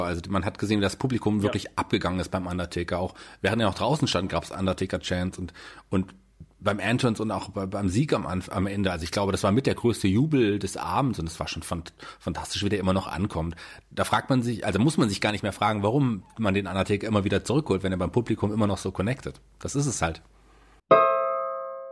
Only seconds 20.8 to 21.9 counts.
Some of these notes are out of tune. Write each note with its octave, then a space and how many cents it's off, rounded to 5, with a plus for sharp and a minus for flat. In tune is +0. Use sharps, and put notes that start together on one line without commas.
C5 +40 E5 +0 D#6 +0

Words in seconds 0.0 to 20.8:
Also man hat gesehen, wie das Publikum wirklich ja. abgegangen ist beim Undertaker. Auch während er noch draußen stand, gab es Undertaker-Chants und, und beim Entrance und auch beim Sieg am, am Ende. Also ich glaube, das war mit der größte Jubel des Abends und es war schon fantastisch, wie der immer noch ankommt. Da fragt man sich, also muss man sich gar nicht mehr fragen, warum man den Undertaker immer wieder zurückholt, wenn er beim Publikum immer noch so connected. Das ist es halt.